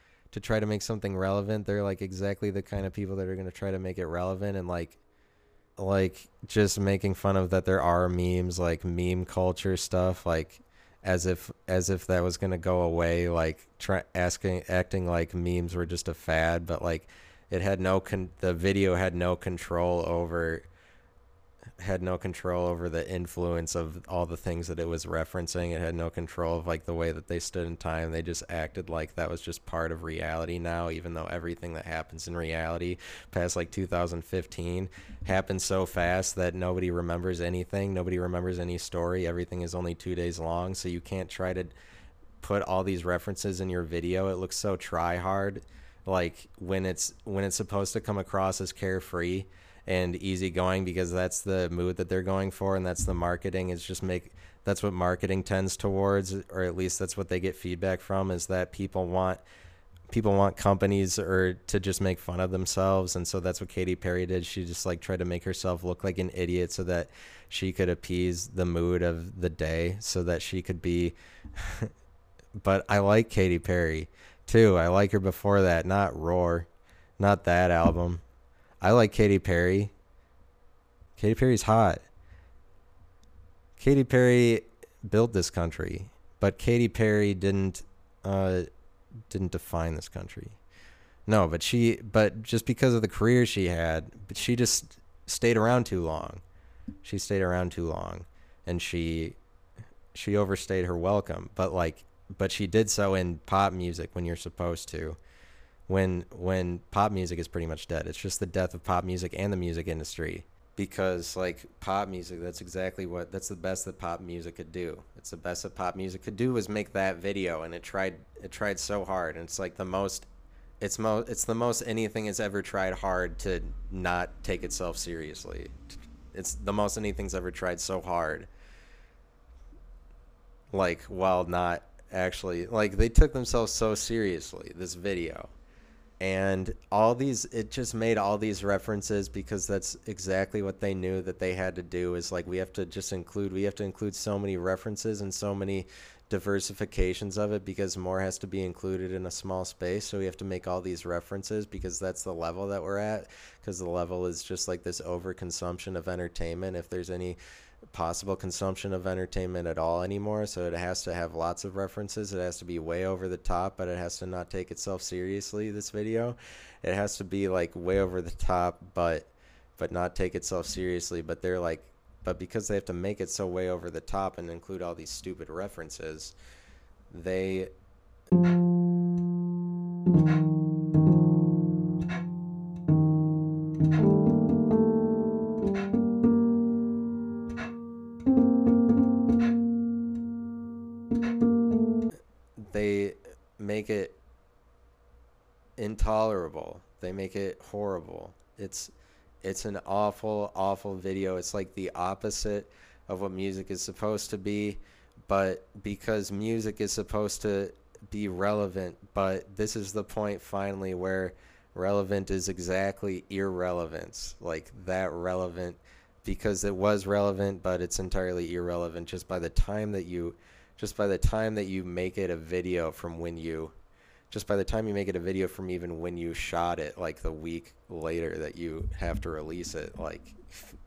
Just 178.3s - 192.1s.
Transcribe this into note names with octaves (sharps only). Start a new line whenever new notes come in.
F3
F3
D#3
D#3
F3
D#3
D#3
A3
G3
A#3
A#3
A3
G3
A#3
A#3
C4
A#3
A#3
A#3
C4
A#3
A#3
A#3
A3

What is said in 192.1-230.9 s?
they make it intolerable. They make it horrible. It's it's an awful, awful video. It's like the opposite of what music is supposed to be, but because music is supposed to be relevant, but this is the point finally where relevant is exactly irrelevance. Like that relevant because it was relevant, but it's entirely irrelevant just by the time that you just by the time that you make it a video from when you just by the time you make it a video from even when you shot it, like the week later that you have to release it, like